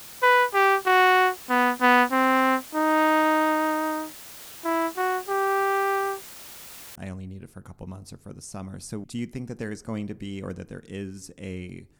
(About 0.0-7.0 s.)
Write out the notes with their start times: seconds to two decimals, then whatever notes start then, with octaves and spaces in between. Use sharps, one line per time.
0.23 B4
0.54 G4
0.86 F#4
1.50 B3
1.81 B3
2.12 C4
2.75 D#4
4.65 E4
4.97 F#4
5.28 G4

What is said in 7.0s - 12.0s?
I only need it for a couple months or for the summer. So, do you think that there is going to be, or that there is a